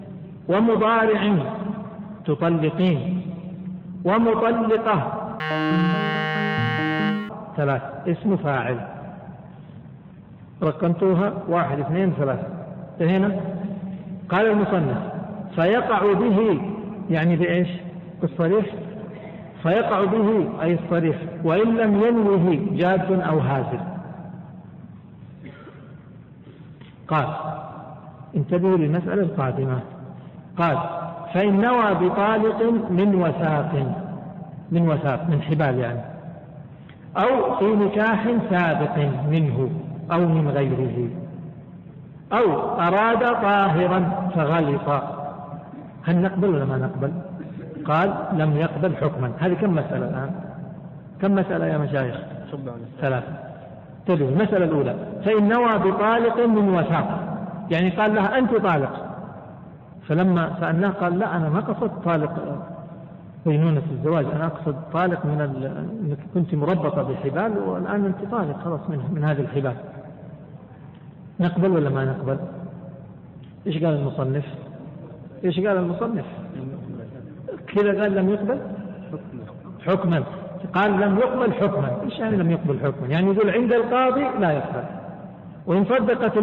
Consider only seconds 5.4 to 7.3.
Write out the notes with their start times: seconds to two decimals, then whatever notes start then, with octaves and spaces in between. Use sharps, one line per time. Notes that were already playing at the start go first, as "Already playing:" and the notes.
Already playing: D#3
5.50 D#4
5.71 F3
5.93 G#3
6.15 G#3
6.35 G#3
6.57 A#2
6.78 D#4
6.99 G#3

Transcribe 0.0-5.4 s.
ومضارع تطلقين. ومطلقة.